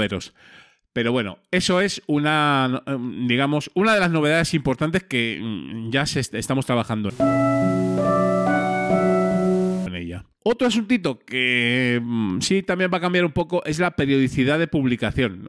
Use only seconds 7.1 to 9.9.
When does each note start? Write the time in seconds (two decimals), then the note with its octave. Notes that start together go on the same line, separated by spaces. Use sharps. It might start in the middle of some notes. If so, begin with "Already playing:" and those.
Already playing: B2
7.20 C#4 E5
7.62 F#3
7.98 D5
8.05 F#3 E5
8.47 D4 F#5
8.90 F#3 E5
9.31 F#3